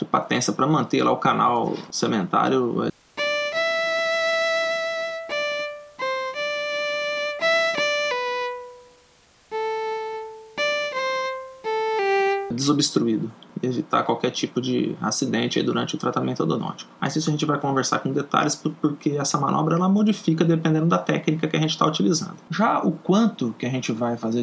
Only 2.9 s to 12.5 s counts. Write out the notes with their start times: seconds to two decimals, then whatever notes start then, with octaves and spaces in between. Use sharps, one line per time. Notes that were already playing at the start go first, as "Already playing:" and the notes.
3.18 D5
3.54 E5
5.30 D5
6.00 C5
6.35 D5
7.41 E5
7.77 D5
8.11 B4
9.52 A4
10.58 D5
10.94 C5
11.65 A4
11.99 G4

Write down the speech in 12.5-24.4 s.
desobstruído e evitar qualquer tipo de acidente durante o tratamento odontológico. Mas isso a gente vai conversar com detalhes porque essa manobra ela modifica dependendo da técnica que a gente está utilizando. Já o quanto que a gente vai fazer